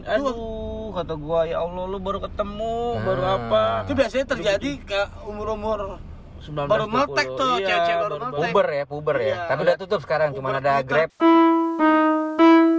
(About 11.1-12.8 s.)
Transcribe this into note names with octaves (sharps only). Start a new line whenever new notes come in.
E4
D#4
E4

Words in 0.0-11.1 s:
Aduh kata gua ya Allah lu baru ketemu baru Nah. apa? itu biasanya terjadi ke umur umur 19, Baru meletek tuh, Iya, cewek-cewek baru meletek. Puber ya, puber ya. Iya. Tapi udah tutup sekarang, cuma ada Grab.